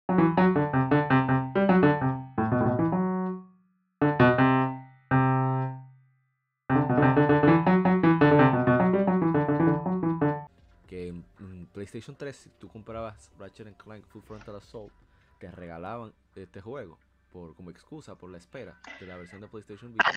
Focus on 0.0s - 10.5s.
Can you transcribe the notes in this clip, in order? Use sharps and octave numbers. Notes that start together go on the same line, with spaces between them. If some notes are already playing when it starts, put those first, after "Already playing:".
F#3
E3
F#3
D3
C3
D3
C3
C3
G3
F#3
D3
C3
A2
B2
A2
B2
E3
F#3
D3
B2
C3
C3
C3
D3
B2
D3
C3
D3
D3
D3
E3
F#3
F#3
E3
D3
D3
C3
B2
B2
F#3
G3
F#3
E3
D3
D3
E3
D3
F#3
E3
D3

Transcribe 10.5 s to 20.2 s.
Que en, en PlayStation 3, si tú comprabas Ratchet and Clank Full Frontal Assault, te regalaban este juego por como excusa por la espera de la versión de PlayStation Vita.